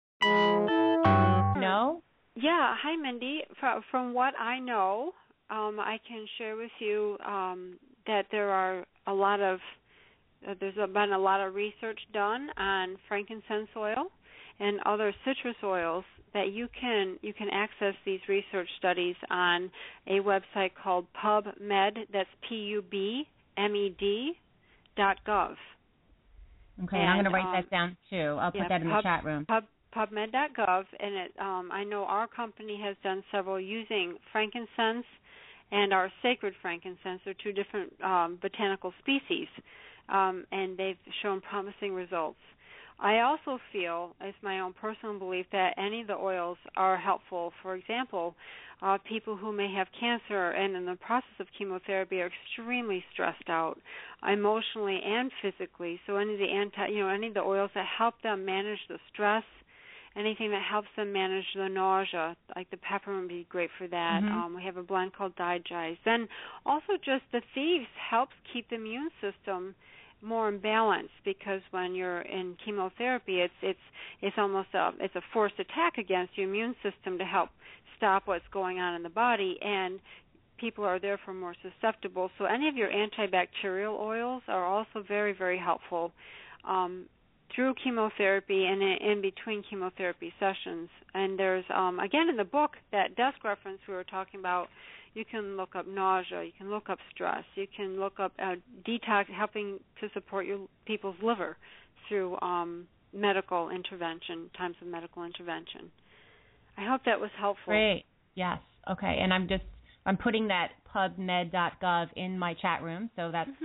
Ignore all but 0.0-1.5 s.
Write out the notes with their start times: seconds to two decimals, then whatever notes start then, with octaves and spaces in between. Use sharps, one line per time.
0.22 F3 G#3 B5
0.68 E4 A4
1.04 G2 F#3 G5 C#6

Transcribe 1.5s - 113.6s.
you know? Yeah. Hi, Mindy. From from what I know, um, I can share with you um, that there are a lot of uh, there's been a lot of research done on frankincense oil and other citrus oils that you can you can access these research studies on a website called PubMed. That's P U B M E D dot gov. Okay, and, I'm going to write um, that down too. I'll yeah, put that in pub, the chat room. Pub, PubMed.gov, and it, um, I know our company has done several using frankincense and our sacred frankincense. They're two different um, botanical species, um, and they've shown promising results. I also feel, it's my own personal belief, that any of the oils are helpful. For example, uh, people who may have cancer and in the process of chemotherapy are extremely stressed out, emotionally and physically. So any of the anti, you know, any of the oils that help them manage the stress, anything that helps them manage the nausea, like the peppermint would be great for that. Mm-hmm. Um, we have a blend called Digest. Then also just the thieves helps keep the immune system more in balance because when you're in chemotherapy it's it's it's almost a it's a forced attack against your immune system to help stop what's going on in the body and people are therefore more susceptible. So any of your antibacterial oils are also very very helpful um, through chemotherapy and in, in between chemotherapy sessions. And there's um, again in the book that desk reference we were talking about you can look up nausea. You can look up stress. You can look up uh, detox, helping to support your people's liver through um, medical intervention, times of medical intervention. I hope that was helpful. Great. Yes. Okay. And I'm just I'm putting that pubmed.gov in my chat room so that mm-hmm.